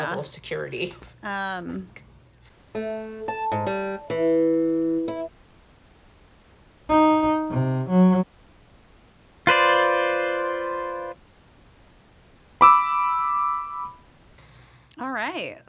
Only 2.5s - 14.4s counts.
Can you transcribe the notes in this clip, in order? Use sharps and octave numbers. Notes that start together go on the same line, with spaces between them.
A3
A5
G#2
G3
E3
E4
D#4
C3
F#3
F4 B4 C5 D5
B5 D6 E6